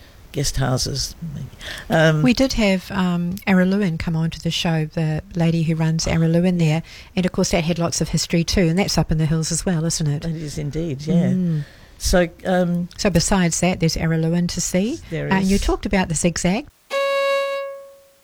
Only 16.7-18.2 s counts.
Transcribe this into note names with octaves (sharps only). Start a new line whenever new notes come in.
C#5